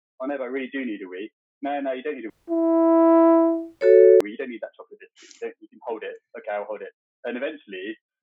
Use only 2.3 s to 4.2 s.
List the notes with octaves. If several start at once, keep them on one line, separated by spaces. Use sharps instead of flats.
E4
F#4 A4 C#5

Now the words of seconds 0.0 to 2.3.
Oh, no, but I really do need a wee no, no, you don't need a